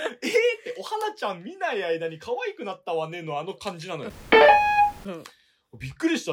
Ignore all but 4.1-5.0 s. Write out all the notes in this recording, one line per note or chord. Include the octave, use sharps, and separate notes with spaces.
A4
D5
G#5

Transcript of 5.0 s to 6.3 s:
うんびっくりした。